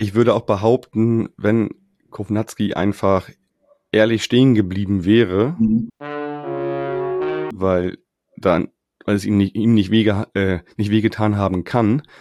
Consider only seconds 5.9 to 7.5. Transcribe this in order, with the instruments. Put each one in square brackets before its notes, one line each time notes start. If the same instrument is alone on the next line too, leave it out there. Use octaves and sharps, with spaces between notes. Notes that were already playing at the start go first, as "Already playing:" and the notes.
[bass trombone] D3
[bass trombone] C#3 [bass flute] F4
[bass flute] F#4
[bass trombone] D#3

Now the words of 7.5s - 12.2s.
weil dann weil es ihm nicht, ihm nicht, wege, äh, nicht wehgetan haben kann,